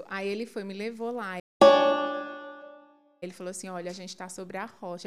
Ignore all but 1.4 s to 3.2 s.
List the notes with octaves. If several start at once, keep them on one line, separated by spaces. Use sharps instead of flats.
D4 C#5 G#5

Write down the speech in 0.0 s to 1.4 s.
Aí ele foi, me levou lá.